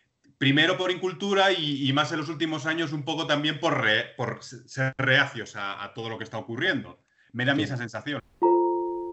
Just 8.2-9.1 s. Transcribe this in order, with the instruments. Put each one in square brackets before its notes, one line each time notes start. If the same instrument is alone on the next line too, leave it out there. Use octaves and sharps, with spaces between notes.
[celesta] F4 A4 C5 A#5